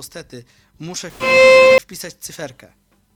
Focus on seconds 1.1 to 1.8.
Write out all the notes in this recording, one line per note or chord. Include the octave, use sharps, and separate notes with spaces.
C5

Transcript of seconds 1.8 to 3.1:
wpisać cyferkę.